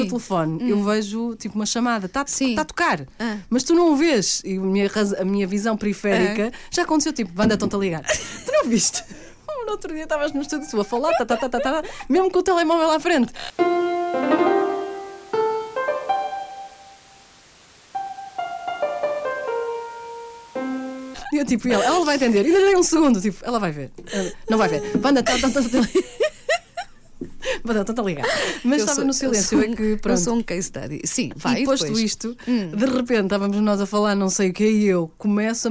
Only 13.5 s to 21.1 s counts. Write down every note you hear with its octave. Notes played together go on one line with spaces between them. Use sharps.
F4
C4
D4
D#4
F4
G4
A4
C5
D5
G5
G5
F5
F5
D5
D5
C5
A#4
C4